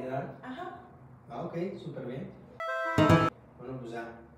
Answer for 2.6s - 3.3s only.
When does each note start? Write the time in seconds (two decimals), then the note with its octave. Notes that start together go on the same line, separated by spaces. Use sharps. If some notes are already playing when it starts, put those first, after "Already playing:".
Already playing: E5
2.68 C5
2.85 E4
2.98 D#3
3.03 A4
3.09 E3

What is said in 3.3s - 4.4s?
Bueno, pues ya,